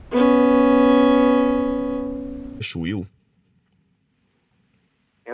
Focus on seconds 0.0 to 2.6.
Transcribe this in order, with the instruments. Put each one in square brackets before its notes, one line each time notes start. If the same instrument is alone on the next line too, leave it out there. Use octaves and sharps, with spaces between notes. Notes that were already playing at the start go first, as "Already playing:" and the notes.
[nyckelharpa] B3 C#4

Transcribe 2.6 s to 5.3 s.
súlyú? Én